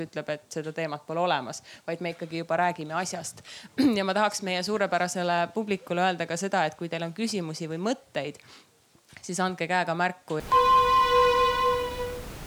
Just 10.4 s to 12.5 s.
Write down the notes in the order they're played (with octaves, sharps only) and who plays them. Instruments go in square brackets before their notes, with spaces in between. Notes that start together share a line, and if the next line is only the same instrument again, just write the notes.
[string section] B4 [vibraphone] C6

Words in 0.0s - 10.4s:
ütleb, et seda teemat pole olemas, vaid me ikkagi juba räägime asjast. ja ma tahaks tahaks meie suurepärasele publikule öelda ka seda, et kui teil on küsimusi või mõtteid, siis andke käega märku